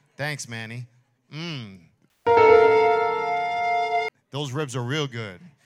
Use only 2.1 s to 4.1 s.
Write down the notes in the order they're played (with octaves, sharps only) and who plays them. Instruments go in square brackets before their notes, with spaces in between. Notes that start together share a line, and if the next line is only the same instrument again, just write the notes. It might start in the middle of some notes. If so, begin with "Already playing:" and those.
[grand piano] A#4 [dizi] F5
[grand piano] A4 [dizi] D#5
[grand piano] A#4 [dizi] F5
[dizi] F5
F5
F5